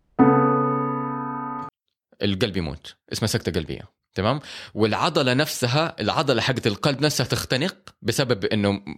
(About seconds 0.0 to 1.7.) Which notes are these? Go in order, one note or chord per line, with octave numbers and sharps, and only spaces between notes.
C#3 B3 A4